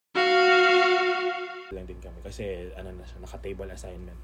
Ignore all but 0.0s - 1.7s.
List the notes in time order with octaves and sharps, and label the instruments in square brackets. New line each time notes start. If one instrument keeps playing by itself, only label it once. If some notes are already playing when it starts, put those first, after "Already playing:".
[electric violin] F#4 F5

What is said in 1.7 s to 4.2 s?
lang din kami kasi ano na siya, naka-table assignment